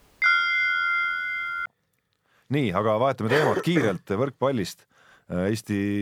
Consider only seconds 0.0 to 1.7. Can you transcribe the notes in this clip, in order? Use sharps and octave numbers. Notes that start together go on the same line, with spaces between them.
F6 F#6 C7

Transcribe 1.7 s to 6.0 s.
Nii, aga vahetame teemat kiirelt võrkpallist. Eesti